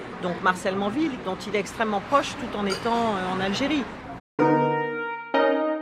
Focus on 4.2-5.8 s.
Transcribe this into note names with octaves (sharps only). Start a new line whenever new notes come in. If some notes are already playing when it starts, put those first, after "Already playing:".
D3 B3 D#4 A#4
C#4 D#4 A#4 D#5